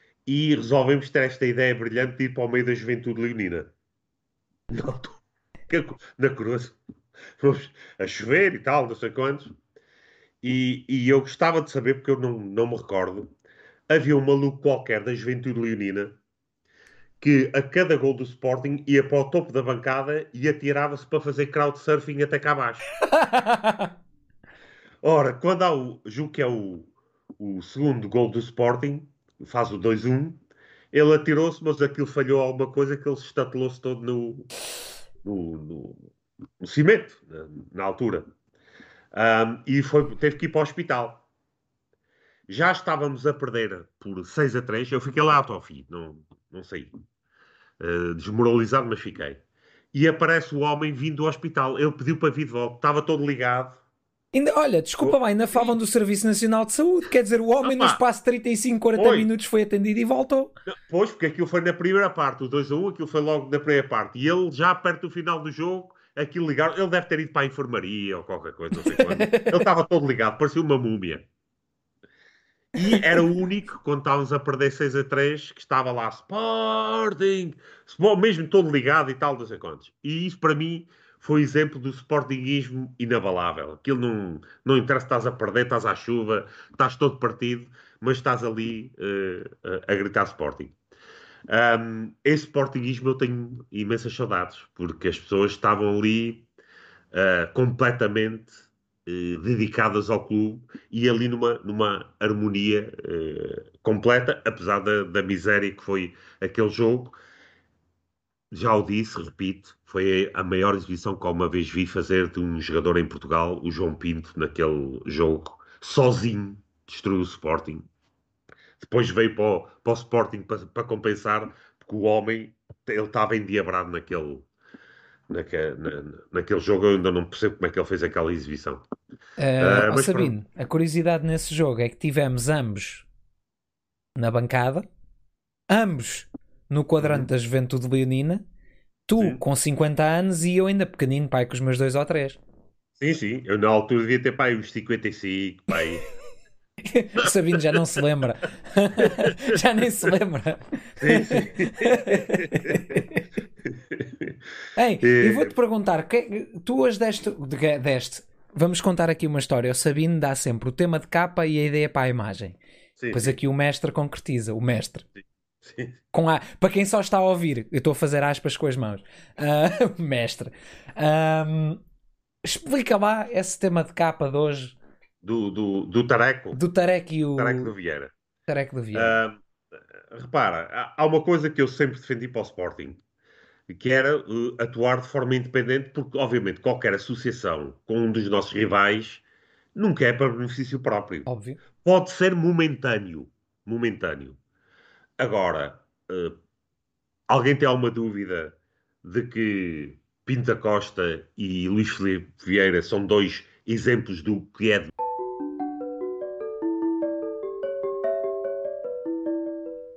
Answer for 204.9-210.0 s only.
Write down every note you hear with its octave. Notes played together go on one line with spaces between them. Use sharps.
B4 A5
F#4
D4
D4 F#5
B4
F#4
D5
A4
E4
E4
D5
A4
G4
C#5
G4
C#5 E5
G4
C#5
D5
B4
E4
E4 D5
D5
B4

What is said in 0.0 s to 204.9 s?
e resolvemos ter esta ideia brilhante de ir para o meio da juventude leonina na Cruz, fomos a chover e tal, não sei quantos. E, e eu gostava de saber, porque eu não, não me recordo, havia um maluco qualquer da Juventude Leonina que a cada gol do Sporting ia para o topo da bancada e atirava-se para fazer crowdsurfing até cá abaixo. Ora, quando há o, julgo que é o, o segundo gol do Sporting, faz o 2-1, ele atirou-se, mas aquilo falhou alguma coisa que ele se estatelou-se todo no, no, no, no cimento, na, na altura. Um, e foi, teve que ir para o hospital. Já estávamos a perder por 6 a 3. Eu fiquei lá até ao fim, não, não saí. Uh, desmoralizado, mas fiquei. E aparece o homem vindo do hospital. Ele pediu para vir de volta, estava todo ligado Ainda, olha, desculpa bem, ainda falam do Serviço Nacional de Saúde. Quer dizer, o homem Opa. no espaço de 35, 40 foi. minutos foi atendido e voltou. Pois, porque aquilo foi na primeira parte, o 2 a 1, aquilo foi logo na primeira parte. E ele, já perto do final do jogo, aquilo ligado. Ele deve ter ido para a enfermaria ou qualquer coisa, não sei quando. ele estava todo ligado, parecia uma múmia. E era o único, quando estávamos a perder 6 a 3, que estava lá Sporting, mesmo todo ligado e tal, não sei quantos. E isso para mim foi exemplo do sportinguismo inabalável. Aquilo não, não interessa, estás a perder, estás à chuva, estás todo partido, mas estás ali uh, a gritar Sporting. Um, esse sportinguismo eu tenho imensas saudades, porque as pessoas estavam ali uh, completamente uh, dedicadas ao clube e ali numa, numa harmonia completa, apesar da, da miséria que foi aquele jogo já o disse, repito, foi a maior exibição que alguma vez vi fazer de um jogador em Portugal, o João Pinto, naquele jogo, sozinho, destruiu o Sporting. Depois veio para o, para o Sporting para, para, compensar, porque o homem, ele estava endiabrado naquele, naquele, na, naquele jogo. Eu ainda não percebo como é que ele fez aquela exibição. Uh, uh, mas Sabino, a curiosidade nesse jogo é que tivemos ambos na bancada, ambos no quadrante da juventude leonina, tu sim. com 50 anos e eu ainda pequenino, pai, com os meus dois ou três. Sim, sim. Eu na altura devia ter pai uns 55, pai. o Sabino já não se lembra. já nem se lembra. Sim, sim. Ei, e... eu vou-te perguntar, que, tu hoje deste, deste, vamos contar aqui uma história. O Sabino dá sempre o tema de capa e a ideia para a imagem. Sim, pois aqui o mestre concretiza, o mestre. Sim. Com a, para quem só está a ouvir, eu estou a fazer aspas com as mãos. Uh, mestre. Um, Explica lá esse tema de capa de hoje do, do, do Tareco. do Tarek e o Tareco do Vieira. Tarek do Vieira. Ah, repara, há- há uma coisa que eu sempre defendi para o Sporting, que era uh, atuar de forma independente, porque, obviamente, qualquer associação com um dos nossos rivais nunca é para benefício próprio. Óbvio. Pode ser momentâneo. Momentâneo. Agora, uh, alguém tem alguma dúvida de que Pinta Costa e Luís Filipe Vieira são dois exemplos do que é de